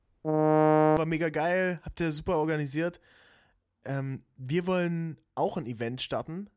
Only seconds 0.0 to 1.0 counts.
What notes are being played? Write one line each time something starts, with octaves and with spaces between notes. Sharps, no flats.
D#3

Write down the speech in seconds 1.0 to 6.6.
war mega geil, habt ihr super organisiert. Ähm, wir wollen auch ein Event starten.